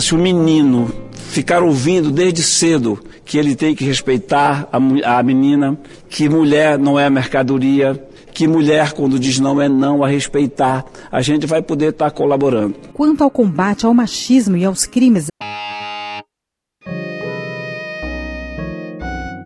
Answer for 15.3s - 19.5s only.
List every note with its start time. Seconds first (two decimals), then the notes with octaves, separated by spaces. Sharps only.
15.41 D#4 G#4
16.86 D3 F3 G3 C#5 D#5
17.21 C3 E3 G#4 A4 B4
18.02 B1 B3 C#4 D#4
18.57 D#3 F3 A3 C#5
19.01 B1 F#2 C4 F#5